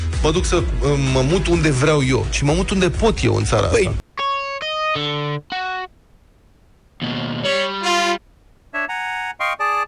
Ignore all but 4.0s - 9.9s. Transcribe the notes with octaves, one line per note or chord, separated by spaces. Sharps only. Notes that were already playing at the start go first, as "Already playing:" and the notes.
C#5
D#5
D3
F#4
D#2 B2
G3 C#5
F4
D4 C#5 E5
F#5 G#5 A#5
D#5 F5 G5 C6 C#6
G#4 D5 A5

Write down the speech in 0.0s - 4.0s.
mă duc să uh, mă mut unde vreau eu, ci mă mut unde pot eu în țara Păi, asta.